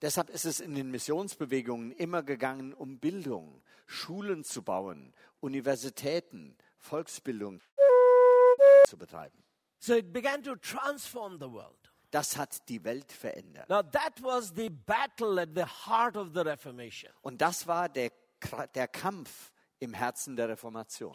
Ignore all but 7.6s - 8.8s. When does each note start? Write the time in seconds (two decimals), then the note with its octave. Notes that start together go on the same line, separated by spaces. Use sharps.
7.79 C#5
7.89 B4
8.59 C#5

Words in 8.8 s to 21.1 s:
zu betreiben. So it began to transform the world. Das hat die Welt verändert. Now that was the battle at the heart of the Reformation. Und das war der, der Kampf im Herzen der Reformation.